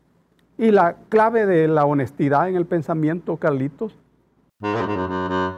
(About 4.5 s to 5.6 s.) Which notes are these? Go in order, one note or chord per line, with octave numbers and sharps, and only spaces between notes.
G#2
A#2
F#2
G#2
F#2
F#2
F#2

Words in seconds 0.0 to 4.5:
Y la clave de la honestidad en el pensamiento, Carlitos,